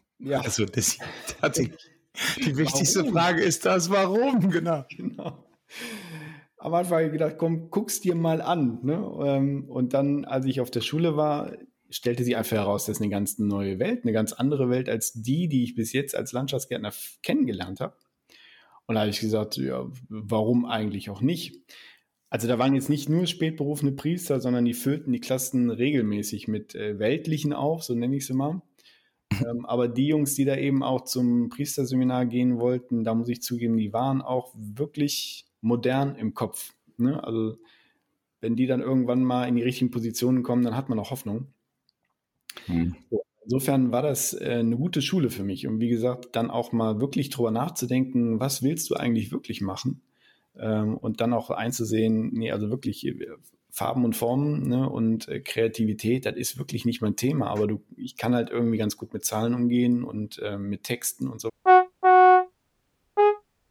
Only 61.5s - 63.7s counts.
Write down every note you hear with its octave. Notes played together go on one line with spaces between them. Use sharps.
F#4
F#4
G#4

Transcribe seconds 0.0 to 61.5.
Ja. Also das tatsächlich. Die wichtigste warum? Frage ist das, warum, genau. Genau. Am Anfang habe ich gedacht, komm, guck's dir mal an. Ne? Ähm, und dann, als ich auf der Schule war, stellte sich einfach heraus, das ist eine ganz neue Welt, eine ganz andere Welt als die, die ich bis jetzt als Landschaftsgärtner kennengelernt habe. Und da habe ich gesagt, ja, warum eigentlich auch nicht? Also da waren jetzt nicht nur spätberufene Priester, sondern die füllten die Klassen regelmäßig mit äh, Weltlichen auf, so nenne ich sie mal. Ähm, aber die Jungs, die da eben auch zum Priesterseminar gehen wollten, da muss ich zugeben, die waren auch wirklich modern im Kopf. Ne? Also wenn die dann irgendwann mal in die richtigen Positionen kommen, dann hat man auch Hoffnung. Hm. Insofern war das äh, eine gute Schule für mich. Und wie gesagt, dann auch mal wirklich drüber nachzudenken, was willst du eigentlich wirklich machen? Ähm, und dann auch einzusehen, nee, also wirklich äh, Farben und Formen ne, und äh, Kreativität, das ist wirklich nicht mein Thema, aber du, ich kann halt irgendwie ganz gut mit Zahlen umgehen und äh, mit Texten und so